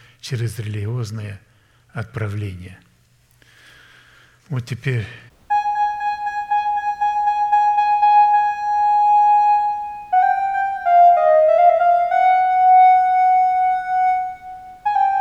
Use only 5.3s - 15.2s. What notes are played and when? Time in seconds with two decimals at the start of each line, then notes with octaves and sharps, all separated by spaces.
5.50 G#5
5.75 G#5
6.00 G#5
6.26 G#5
6.50 G#5
6.76 G#5
7.01 G#5
7.26 G#5
7.52 G#5
7.77 G#5
8.02 G#5
8.33 G#5
10.12 F#5
10.23 G5
10.54 G5
10.86 F5
11.17 D#5
11.48 E5
11.58 F5
11.69 E5
11.80 F5
12.11 F#5
14.85 G#5
14.95 G5